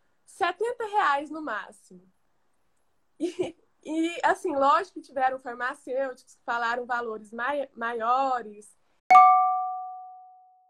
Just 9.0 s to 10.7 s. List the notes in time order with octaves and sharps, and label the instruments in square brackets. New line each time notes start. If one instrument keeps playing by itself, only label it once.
[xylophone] F#5 D6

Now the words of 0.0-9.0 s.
70 reais no máximo. E, e, assim, lógico que tiveram farmacêuticos que falaram valores mai maiores,